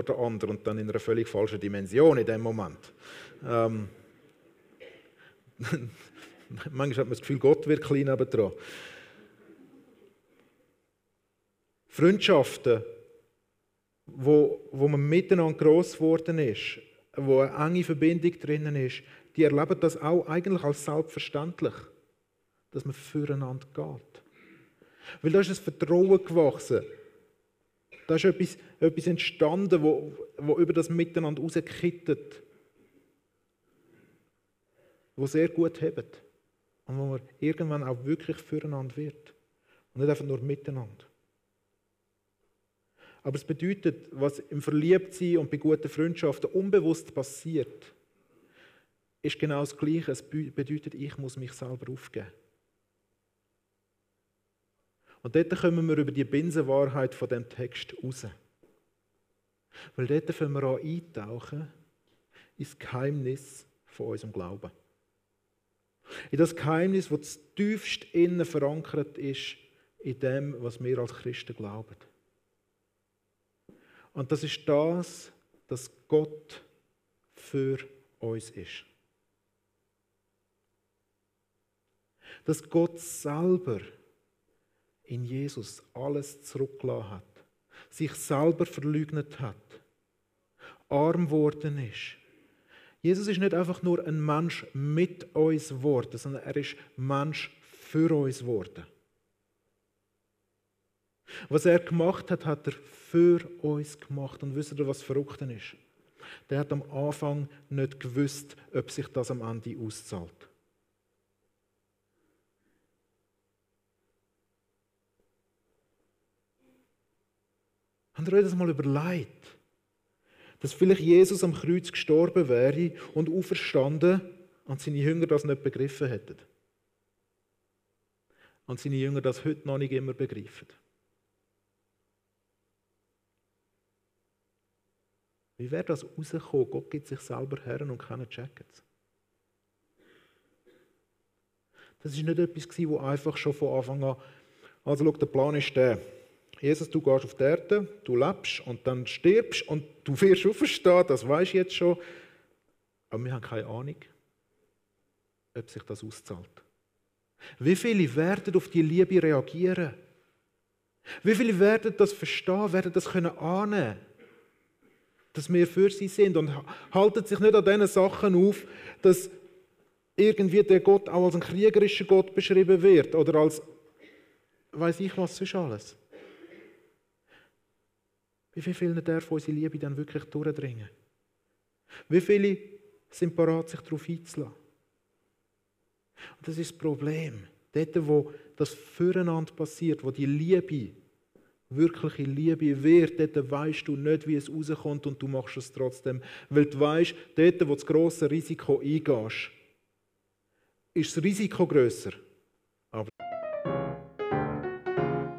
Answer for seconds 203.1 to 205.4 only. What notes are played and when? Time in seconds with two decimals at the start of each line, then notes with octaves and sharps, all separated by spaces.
203.20 F5
203.32 E5
203.43 D#5
203.53 D5
203.65 C#2 C3 E3 C#5
204.19 G#4
204.31 E1 D2 D3 G4
204.63 F#4
204.86 F#4
204.97 D#2 C#3 E3 F4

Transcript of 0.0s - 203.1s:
den anderen und dann in einer völlig falschen Dimension in dem Moment. Ähm, manchmal hat man das Gefühl, Gott wird klein dran. Freundschaften, wo, wo man miteinander gross geworden ist, wo eine enge Verbindung drinnen ist, die erleben das auch eigentlich als selbstverständlich, dass man füreinander geht. Weil da ist ein Vertrauen gewachsen. Da ist etwas, etwas entstanden, wo, wo über das Miteinander rauskittet. Wo sehr gut hebt. Und wo man irgendwann auch wirklich füreinander wird. Und nicht einfach nur miteinander. Aber es bedeutet, was im Verliebtsein und bei guten Freundschaften unbewusst passiert, ist genau das Gleiche. Es bedeutet, ich muss mich selber aufgeben. Und dort kommen wir über die Binsenwahrheit von dem Text raus. Weil dort fangen wir an eintauchen ins Geheimnis von unserem Glauben. In das Geheimnis, das tiefst innen verankert ist, in dem, was wir als Christen glauben. Und das ist das, dass Gott für uns ist. Dass Gott selber in Jesus alles zurückgelassen hat, sich selber verleugnet hat, arm geworden ist. Jesus ist nicht einfach nur ein Mensch mit uns geworden, sondern er ist Mensch für uns geworden. Was er gemacht hat, hat er für uns gemacht. Und wisst ihr, was verrückt ist? Der hat am Anfang nicht gewusst, ob sich das am Ende auszahlt. Habt ihr euch das mal überlegt? Dass vielleicht Jesus am Kreuz gestorben wäre und auferstanden und seine Jünger das nicht begriffen hätten. Und seine Jünger das heute noch nicht immer begreifen. Wie wäre das rausgekommen? Gott gibt sich selber her und keiner checkt es. Das ist nicht etwas, das einfach schon von Anfang an. Also, schau, der Plan ist der. Jesus, du gehst auf die Erde, du lebst und dann stirbst und du wirst auferstehen, das weiß ich jetzt schon. Aber wir haben keine Ahnung, ob sich das auszahlt. Wie viele werden auf die Liebe reagieren? Wie viele werden das verstehen, werden das können ahnen? dass wir für sie sind und halten sich nicht an diesen Sachen auf, dass irgendwie der Gott auch als ein kriegerischer Gott beschrieben wird oder als weiß ich was sonst alles. Wie viele darf unsere Liebe dann wirklich durchdringen? Wie viele sind bereit, sich darauf einzulassen? Und das ist das Problem. Dort, wo das Füreinander passiert, wo die Liebe wirkliche Liebe wird, dort weißt du nicht, wie es rauskommt und du machst es trotzdem. Weil du weißt, dort, wo das grosse Risiko eingehst, ist das Risiko grösser, aber